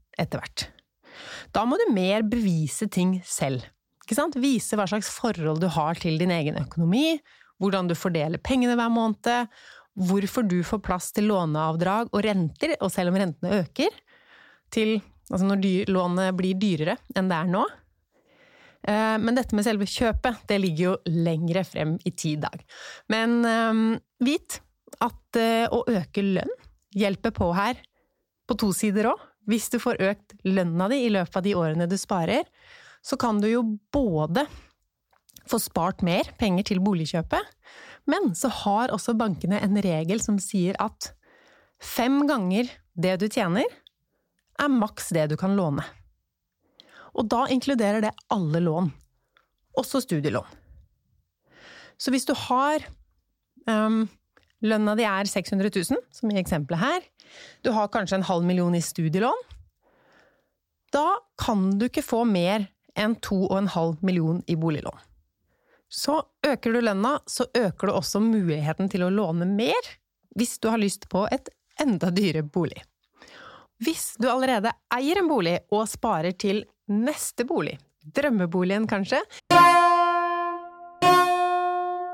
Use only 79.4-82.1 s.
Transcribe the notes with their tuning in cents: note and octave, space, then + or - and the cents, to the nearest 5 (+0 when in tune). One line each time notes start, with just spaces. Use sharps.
F4 -10
F4 +40